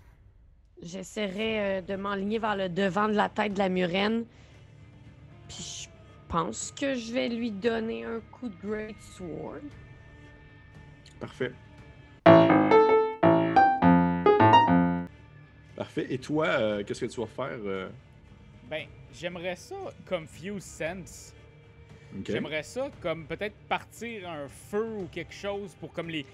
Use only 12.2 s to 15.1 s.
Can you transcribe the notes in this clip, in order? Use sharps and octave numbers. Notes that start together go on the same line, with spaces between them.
A1
G#1
A4
A4
A1
G5
F2
G#4
A2
A#5
F2